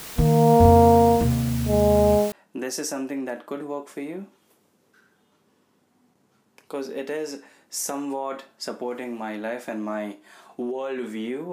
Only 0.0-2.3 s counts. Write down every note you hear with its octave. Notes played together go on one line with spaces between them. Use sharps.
D#3 A#3 D#4
F2 C#3
D#2 C3
G#3